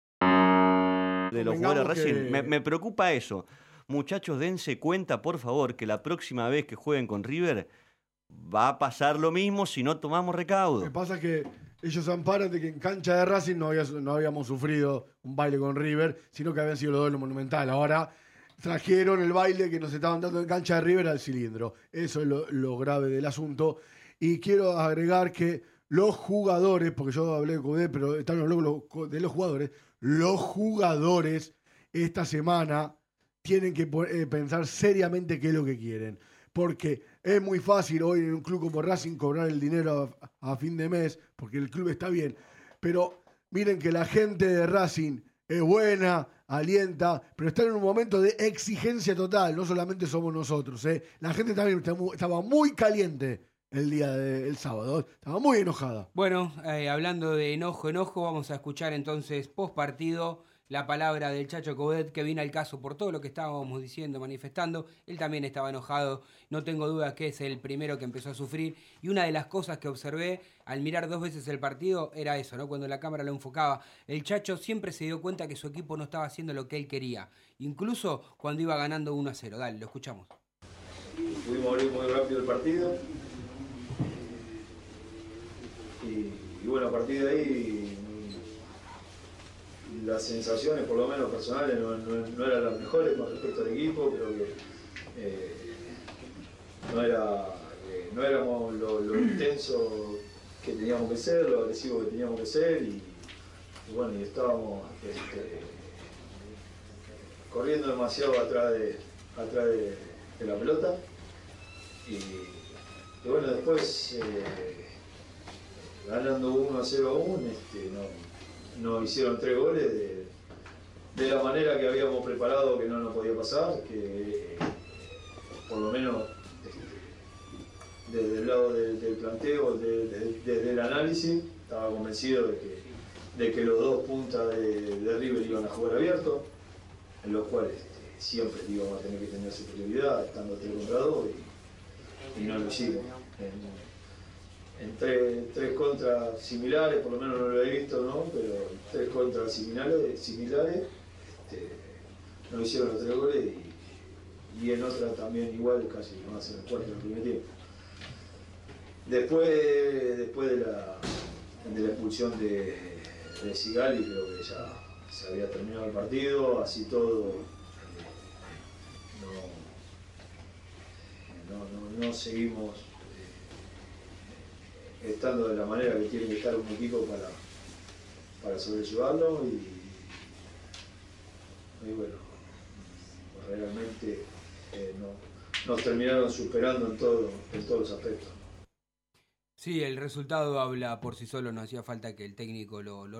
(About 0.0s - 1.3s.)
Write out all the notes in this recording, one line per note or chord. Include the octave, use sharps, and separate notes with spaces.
F#2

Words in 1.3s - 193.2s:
de los jugadores de Racing. que- Me, me preocupa eso. Muchachos, dense cuenta, por favor, que la próxima vez que jueguen con River va a pasar lo mismo si no tomamos recaudo. Lo que pasa es que ellos amparan de que en cancha de Racing no, había- no habíamos sufrido un baile con River, sino que habían sido los dos en lo monumental. Ahora trajeron el baile que nos estaban dando en cancha de River al cilindro. Eso es lo, grave del asunto. Y quiero agregar que los jugadores, porque yo hablé con él, pero están hablando de los jugadores, los jugadores esta semana tienen que eh, pensar seriamente qué es lo que quieren. Porque es muy fácil hoy en un club como Racing cobrar el dinero a fin de mes, porque el club está bien. Pero miren que la gente de Racing es buena, alienta, pero está en un momento de exigencia total. No solamente somos nosotros. ¿eh? La gente también estaba muy caliente el día del sábado. Estaba muy enojada. Bueno, eh, hablando de enojo, enojo, vamos a escuchar entonces post partido la palabra del Chacho Coudet que viene al caso por todo lo que estábamos diciendo, manifestando. Él también estaba enojado, no tengo duda que es el primero que empezó a sufrir. Y una de las cosas que observé al mirar dos veces el partido era eso, ¿no? Cuando la cámara lo enfocaba, el Chacho siempre se dio cuenta que su equipo no estaba haciendo lo que él quería, incluso cuando iba ganando 1 a 0. Dale, lo escuchamos. Pudimos abrir muy rápido el partido. Y, y bueno, a partir de ahí las sensaciones, por lo menos personales, no, no- no eran las mejores con respecto al equipo. Creo que eh, no, era, eh, no éramos lo, lo intenso que teníamos que ser, lo agresivo que teníamos que ser. Y, bueno, y estábamos este, corriendo demasiado atrás de, atrás de, la pelota. Y, y bueno, después eh, ganando 1 a 0 aún, este, no, no hicieron tres goles de, la manera que habíamos preparado que no nos podía pasar, que eh, por lo menos desde el lado de- del planteo, de- de- desde el análisis, estaba convencido de que, de que los dos puntas de, River iban a jugar abierto, en los cuales este, siempre íbamos a tener que tener superioridad, estando 3 contra 2 y, y no lo hicimos. En tres, contras similares, por lo menos no lo he visto, ¿no? Pero tres contras similares, similares este, no hicieron los tres goles y, en otra también igual, casi no hacen el cuarto del primer tiempo. Después, después de, la, de la expulsión de, de Sigali, creo que ya se había terminado el partido, así todo. eh, no, no, no, seguimos estando de la manera que tiene que estar un equipo para, para y, bueno, realmente eh, no- nos terminaron superando en, todo, en todos los aspectos. Sí, el resultado habla por sí solo, no hacía falta que el técnico lo, lo